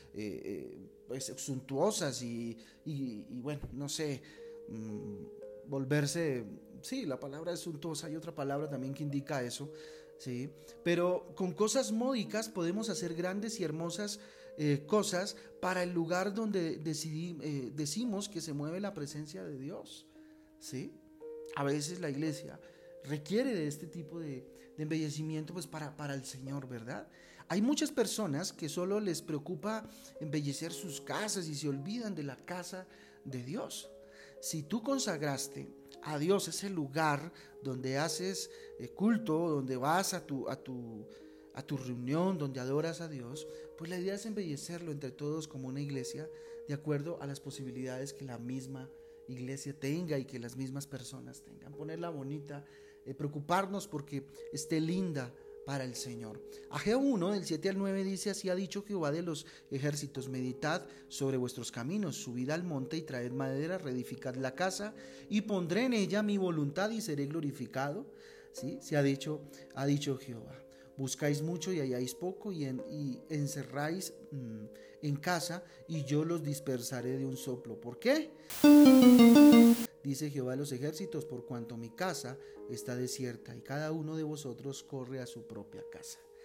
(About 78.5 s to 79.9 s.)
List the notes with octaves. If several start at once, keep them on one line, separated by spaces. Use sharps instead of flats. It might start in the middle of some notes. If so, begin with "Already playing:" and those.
D4
C4
B3
A#3
D4
A#3